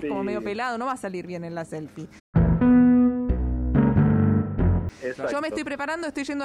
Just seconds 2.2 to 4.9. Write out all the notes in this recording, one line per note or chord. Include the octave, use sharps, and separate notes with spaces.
G1 D2 A#2 E3
B3
B1
C#3 G#3 A#3
G2 D3 A3
F#1 F2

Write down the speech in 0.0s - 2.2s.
Sí. como medio pelado, no va a salir bien en la selfie.